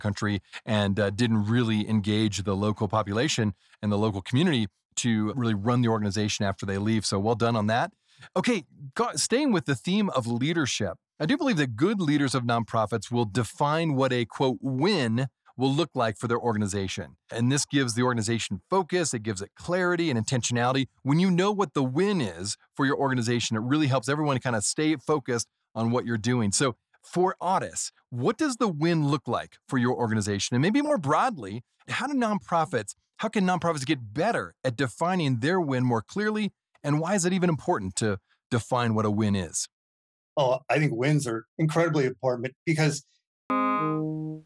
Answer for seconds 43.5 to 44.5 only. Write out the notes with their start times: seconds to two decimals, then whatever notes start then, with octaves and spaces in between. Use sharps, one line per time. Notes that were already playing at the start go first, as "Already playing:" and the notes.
Already playing: G#3 C4
43.78 D#3